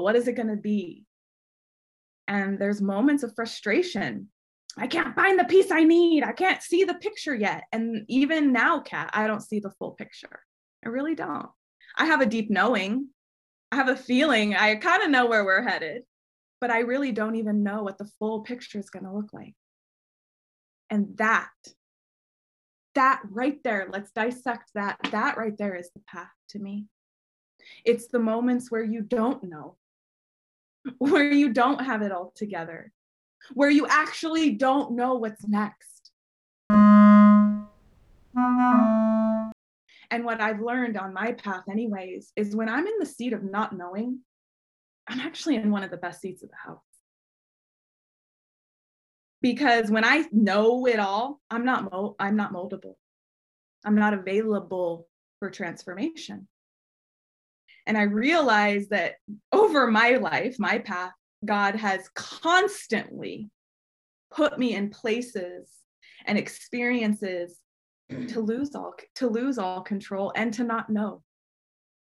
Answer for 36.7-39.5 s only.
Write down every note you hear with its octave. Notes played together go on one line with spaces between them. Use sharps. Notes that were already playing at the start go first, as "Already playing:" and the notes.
Already playing: G#3
B3
B3
A3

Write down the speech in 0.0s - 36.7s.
What is it going to be? And there's moments of frustration. I can't find the piece I need. I can't see the picture yet. And even now, Kat, I don't see the full picture. I really don't. I have a deep knowing. I have a feeling. I kind of know where we're headed, but I really don't even know what the full picture is going to look like. And that that right there, let's dissect that. That right there is the path to me. It's the moments where you don't know, where you don't have it all together, where you actually don't know what's next.